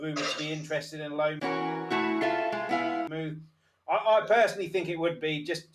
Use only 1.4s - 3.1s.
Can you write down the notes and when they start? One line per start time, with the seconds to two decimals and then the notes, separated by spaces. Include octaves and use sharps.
1.41 E3 C#4 F#4 A#4
1.90 A3 E4 F#4
2.21 F4 A4 E5 F5
2.52 G#3
2.69 B3 E4 F5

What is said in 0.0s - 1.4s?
rumoured to be interested in a loan